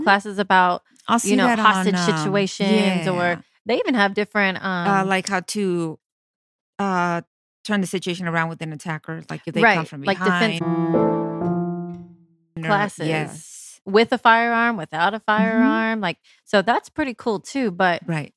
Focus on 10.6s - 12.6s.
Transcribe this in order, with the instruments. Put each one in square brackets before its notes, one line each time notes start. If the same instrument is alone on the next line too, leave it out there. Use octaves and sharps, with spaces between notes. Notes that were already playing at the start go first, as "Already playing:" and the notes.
Already playing: [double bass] E3 [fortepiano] F3
[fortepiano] A3 D4 A4 C5
F3